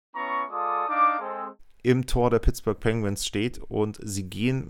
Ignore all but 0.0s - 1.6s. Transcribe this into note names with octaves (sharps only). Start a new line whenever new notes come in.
B3 C#4 E4 A#5 C#6
G#3 F4 A4 D5 D6 D#6
D4 D#4 F5 D6
G#3 C4 A4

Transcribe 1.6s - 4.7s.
im Tor der Pittsburgh Penguins steht und sie gehen